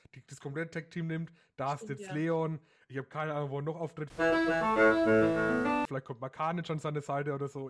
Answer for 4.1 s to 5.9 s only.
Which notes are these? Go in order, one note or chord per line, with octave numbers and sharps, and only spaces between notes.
E3
E4
E3
A3
A2
E4
A2
E3
A2
B3
D4